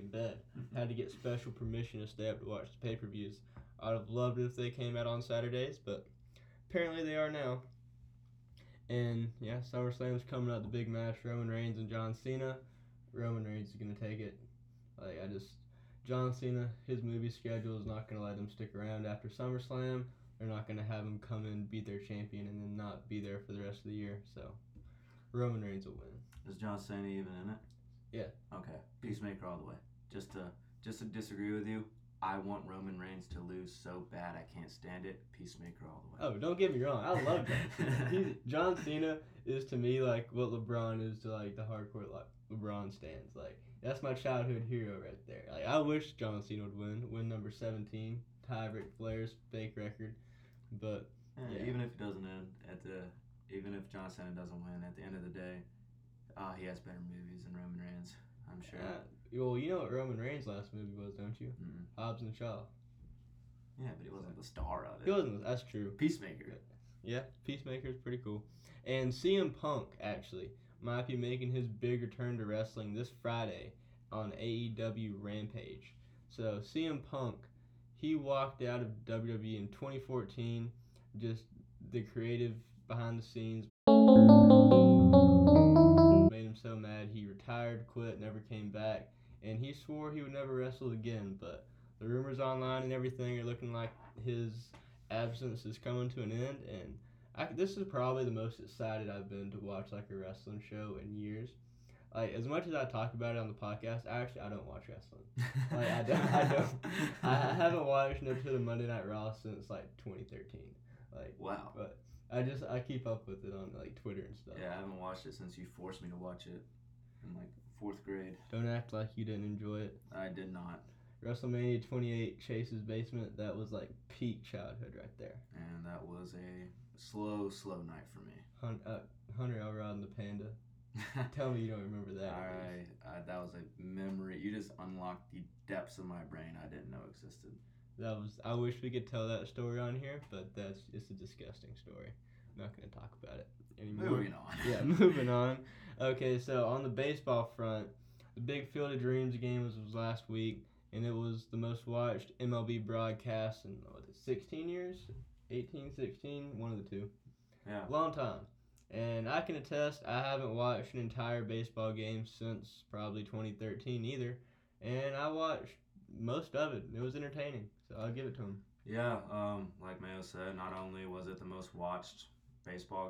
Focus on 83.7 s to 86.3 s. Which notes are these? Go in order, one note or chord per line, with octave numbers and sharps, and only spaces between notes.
A3 C#4
C4
A2
D4
A2
C4
F#3 C4
F2
C#4
F2
D4
D#3 D#4
E4
F2
E4
F#3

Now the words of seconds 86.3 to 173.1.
made him so mad. He retired, quit, never came back, and he swore he would never wrestle again. But the rumors online and everything are looking like his absence is coming to an end, and I, this is probably the most excited I've been to watch like a wrestling show in years. Like as much as I talk about it on the podcast, I actually I don't watch wrestling. Like I don't, I don't, I haven't watched an episode of Monday Night Raw since like 2013. Like, Wow. but I just I keep up with it on like Twitter and stuff. Yeah, I haven't watched it since you forced me to watch it in like fourth grade. Don't act like you didn't enjoy it. I did not, WrestleMania 28, Chase's basement. That was like peak childhood right there. and that was a slow, slow night for me. Hun- uh, Hunter Elrod and the Panda. Tell me you don't remember that. All uh, that was a memory. You just unlocked the depths of my brain I didn't know existed. That was. I wish we could tell that story on here, but that's it's a disgusting story. I'm not gonna talk about it anymore. Moving on. yeah, moving on. Okay, so on the baseball front, the big Field of Dreams game was, was last week, and it was the most watched MLB broadcast in what, 16 years, 18, 16, one of the two. Yeah. Long time. And I can attest, I haven't watched an entire baseball game since probably 2013 either. And I watched most of it. It was entertaining, so I'll give it to him. Yeah, um, like Mayo said, not only was it the most watched baseball